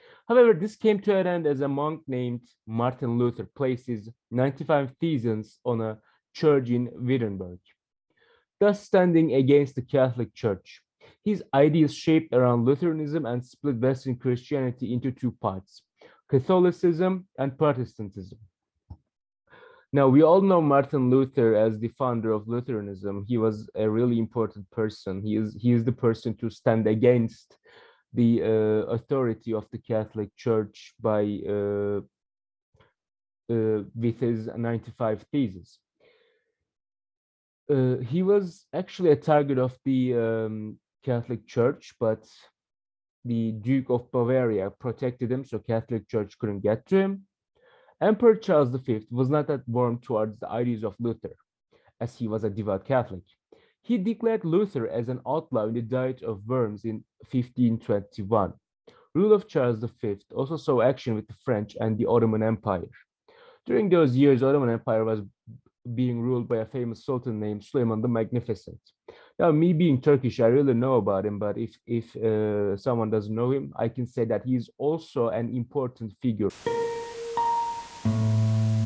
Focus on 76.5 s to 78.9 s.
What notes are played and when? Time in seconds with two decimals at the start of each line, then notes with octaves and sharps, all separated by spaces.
76.67 A#4
77.37 A#5
78.05 A2